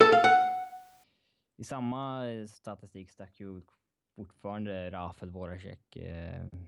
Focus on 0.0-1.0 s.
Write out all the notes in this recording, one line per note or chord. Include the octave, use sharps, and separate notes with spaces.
A4
F5
F#5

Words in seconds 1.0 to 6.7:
I samma eh, statistik stack ju fortfarande Rafael Voracek eh,